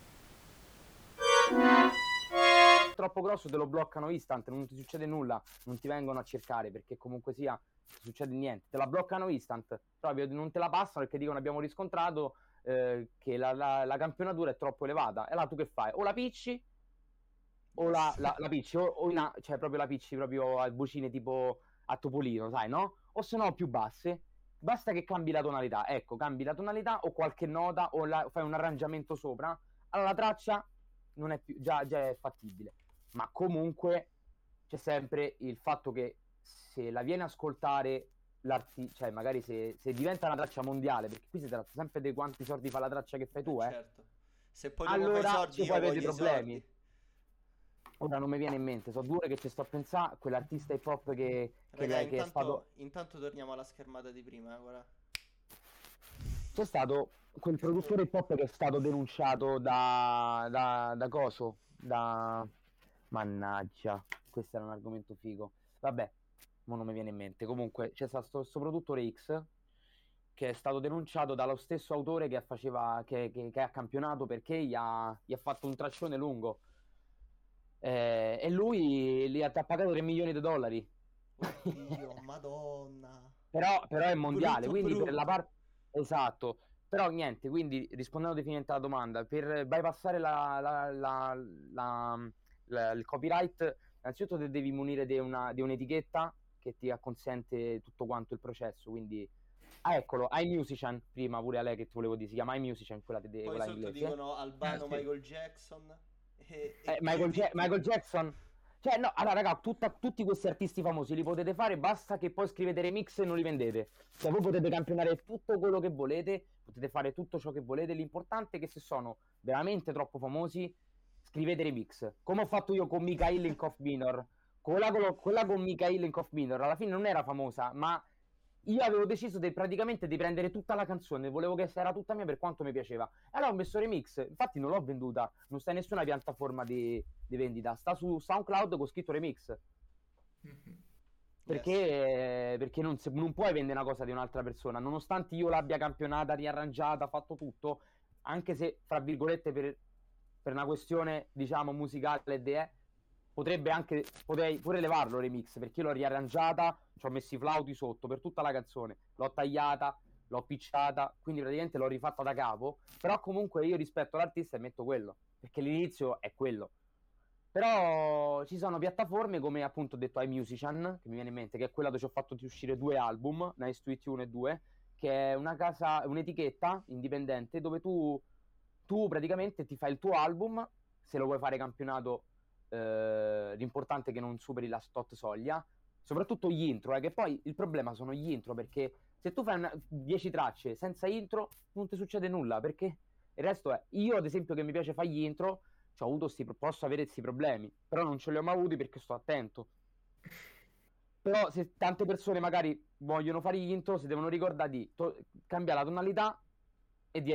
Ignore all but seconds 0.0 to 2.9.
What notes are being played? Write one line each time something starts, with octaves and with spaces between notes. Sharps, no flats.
A#4 B4 C#5 D6 G6
B3 C4 D#4 F4 F#4 B4
B5
F4 C#5 D#5 F5 C#6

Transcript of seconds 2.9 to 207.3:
troppo grosso te lo bloccano instant, non ti succede nulla, non ti vengono a cercare perché comunque sia succede niente, te la bloccano instant, proprio non te la passano perché dicono abbiamo riscontrato eh, che la, la- la campionatura è troppo elevata, e allora tu che fai? O la picci o la, la, la picci, o, o in a- cioè proprio la picci proprio a vocine tipo a Topolino, sai, no? O se no più basse, basta che cambi la tonalità, ecco, cambi la tonalità o qualche nota o la- fai un arrangiamento sopra, allora la traccia non è più, già, già è fattibile, ma comunque c'è sempre il fatto che se la viene a ascoltare l'artista, cioè magari se, se diventa una traccia mondiale, perché qui si tratta sempre di quanti soldi fa la traccia che fai tu, eh. Certo. Se poi dopo Allora, fai i soldi, ci puoi avere problemi. soldi. Ora non mi viene in mente, so due che ci sto a pensare, quell'artista hip hop che, che, Raga, che è intanto, stato... intanto torniamo alla schermata di prima, eh, guarda. C'è stato quel produttore hip hop che è stato denunciato da, da, da Coso, da... Mannaggia, questo era un argomento figo. Vabbè, mo non mi viene in mente. Comunque c'è stato questo produttore X che è stato denunciato dallo stesso autore che, faceva, che, che- che ha campionato perché gli ha, gli ha fatto un traccione lungo. Eh, e lui gli ha, pagato 3 milioni di dollari. Oddio, madonna. Però, però è mondiale, Brutto, quindi brutto. per la parte... Esatto, però niente, quindi rispondendo definitivamente alla domanda, per bypassare la, la- la- il copyright, innanzitutto te devi munire di, una- di un'etichetta che ti consente tutto quanto il processo, quindi... Ah, eccolo, iMusician, prima pure a lei che ti volevo dire, si chiama iMusician, quella, de- Poi quella sotto inglese. dicono Albano Eh, sì. Michael Jackson. E, Eh, e Michael, chi- Ja- Michael Jackson. Cioè, no, allora, raga, tutta- tutti questi artisti famosi li potete fare, basta che poi scrivete remix e non li vendete. Cioè, voi potete campionare tutto quello che volete, potete fare tutto ciò che volete. L'importante è che se sono veramente troppo famosi, scrivete remix. Come ho fatto io con Mikhail in Cough Minor. quella con, quella con Mikhail in Cough Minor alla fine non era famosa, ma io avevo deciso di, praticamente di prendere tutta la canzone, volevo che era tutta mia per quanto mi piaceva. E allora ho messo remix, infatti non l'ho venduta, non sta in nessuna piattaforma di, di vendita, sta su SoundCloud con scritto remix. Mhm. Perché, perché non, se- non puoi vendere una cosa di un'altra persona, nonostante io l'abbia campionata, riarrangiata, fatto tutto, anche se, fra virgolette, per, per una questione, diciamo, musicale ed è, potrebbe anche, potrei pure levarlo remix, perché io l'ho riarrangiata, ci ho messo i flauti sotto per tutta la canzone, l'ho tagliata, l'ho picciata, quindi praticamente l'ho rifatta da capo, però comunque io rispetto l'artista e metto quello, perché l'inizio è quello. Però ci sono piattaforme come appunto ho detto iMusician, che mi viene in mente, che è quella dove ci ho fatto uscire due album, Nice to It 1 e 2, che è una casa, un'etichetta indipendente dove tu, tu praticamente ti fai il tuo album, se lo vuoi fare campionato, eh, l'importante è che non superi la tot soglia, soprattutto gli intro, eh, che poi il problema sono gli intro, perché se tu fai 10 tracce senza intro non ti succede nulla, perché il resto è, io ad esempio che mi piace fare gli intro, sti, posso avere questi problemi, però non ce li ho mai avuti perché sto attento. Però se tante persone magari vogliono fare gli intro, si devono ricordare di to- cambiare la tonalità e di